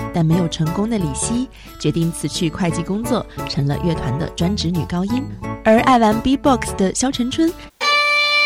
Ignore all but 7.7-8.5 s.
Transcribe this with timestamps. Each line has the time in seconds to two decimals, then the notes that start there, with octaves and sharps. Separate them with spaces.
7.81 D5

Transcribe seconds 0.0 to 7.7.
但没有成功的李希决定辞去会计工作，成了乐团的专职女高音。而爱玩 B-box 的肖晨春